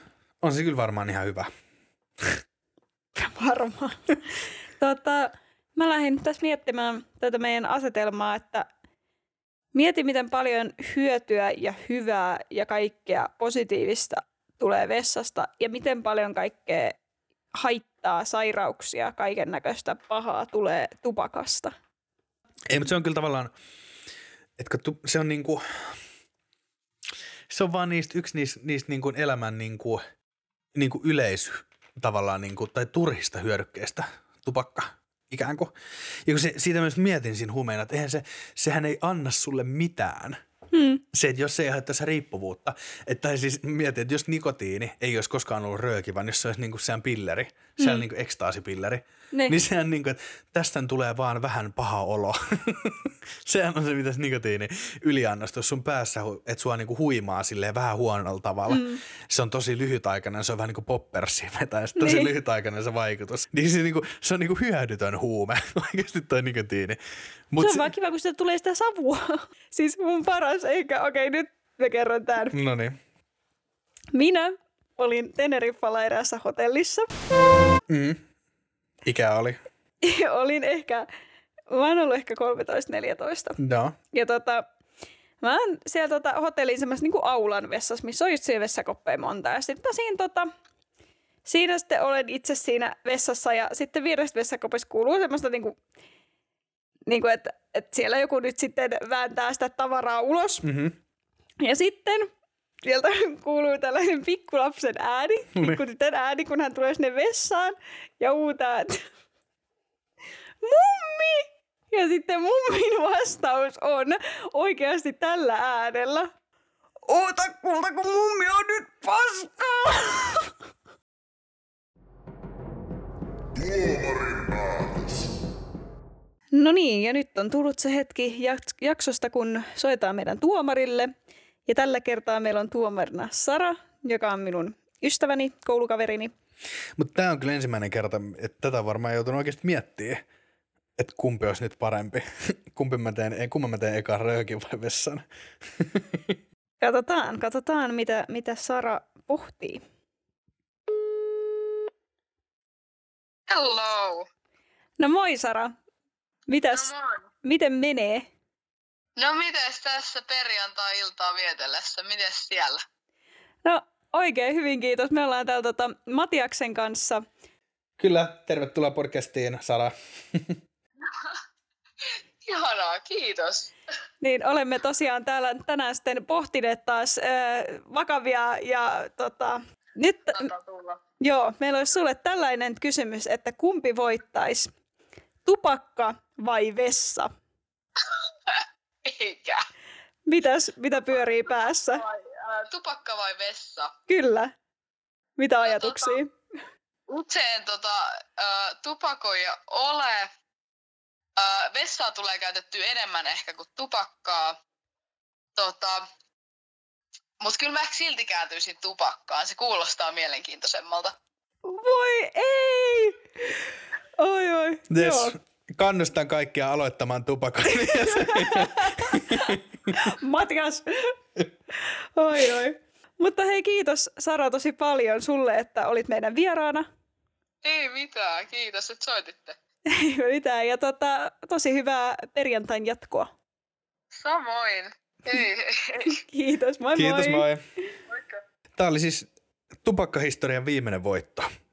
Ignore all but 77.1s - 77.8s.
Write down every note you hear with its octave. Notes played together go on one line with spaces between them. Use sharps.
E3 C5
F2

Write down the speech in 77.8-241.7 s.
Mm. Ikä oli. olin ehkä, mä oon ollut ehkä 13-14. No. Ja tota, mä oon siellä tota, hotellin semmoisessa niinku aulan vessassa, missä on just siellä vessakoppeja monta. Ja sitten siinä, tota, siinä sitten olen itse siinä vessassa ja sitten vierestä vessakopissa kuuluu semmoista niinku, niinku että, että siellä joku nyt sitten vääntää sitä tavaraa ulos. Mm-hmm. Ja sitten sieltä kuuluu tällainen pikkulapsen ääni, pikkutytön ääni, kun hän tulee sinne vessaan ja huutaa, että mummi! Ja sitten mummin vastaus on oikeasti tällä äänellä. Oota kulta, kun mummi on nyt paskaa! Tuomarin päätös. No niin, ja nyt on tullut se hetki jak- jaksosta, kun soitaan meidän tuomarille. Ja tällä kertaa meillä on tuomarina Sara, joka on minun ystäväni, koulukaverini. Mutta tämä on kyllä ensimmäinen kerta, että tätä varmaan joutunut oikeasti miettimään, että kumpi olisi nyt parempi. kumpi mä teen, kumman mä teen ekan röökin vai vessan. Katsotaan, katsotaan mitä, mitä Sara pohtii. Hello. No moi Sara, mitäs, No moi. miten menee? No mites tässä perjantai-iltaa vietellessä? Mites siellä? No oikein hyvin kiitos. Me ollaan täällä tota, Matiaksen kanssa. Kyllä, tervetuloa podcastiin, Sara. Ihanaa, kiitos. niin olemme tosiaan täällä tänään sitten pohtineet taas äh, vakavia ja tota, nyt, joo, meillä olisi sulle tällainen kysymys, että kumpi voittaisi, tupakka vai vessa? Eikä. Mitäs, mitä pyörii päässä? Vai, ää, tupakka vai vessa? Kyllä. Mitä ajatuksia? Usein tota, ää, tupakoja ole. Ää, vessaa tulee käytettyä enemmän ehkä kuin tupakkaa. Tota, mutta kyllä mä ehkä silti kääntyisin tupakkaan. Se kuulostaa mielenkiintoisemmalta. Voi ei! Oi oi. Yes. Joo. Kannustan kaikkia aloittamaan tupakoinnin. Matias. Oi oi. Mutta hei kiitos Sara tosi paljon sulle, että olit meidän vieraana. Ei mitään, kiitos, että soititte. Ei mitään. Ja tota, tosi hyvää perjantain jatkoa. Samoin. Ei, ei, ei. Kiitos, moi Kiitos, moi. Moikka. Tämä oli siis tupakkahistorian viimeinen voitto.